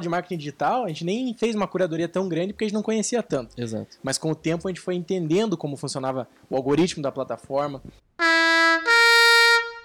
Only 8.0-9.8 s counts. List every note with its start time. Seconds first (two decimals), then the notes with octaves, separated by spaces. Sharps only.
8.21 E4
8.87 A#4